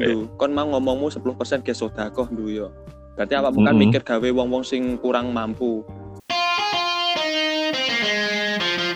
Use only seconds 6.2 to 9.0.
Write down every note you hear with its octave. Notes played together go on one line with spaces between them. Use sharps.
F4
G#4
F4
D#4
C4
A#3
G#3
F3
F3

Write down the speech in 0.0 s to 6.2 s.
ndu. Kon mau ngomongmu 10% ge sedekah ndu yo. Berarti apa bukan Mm-mm. mikir gawe wong-wong sing kurang mampu.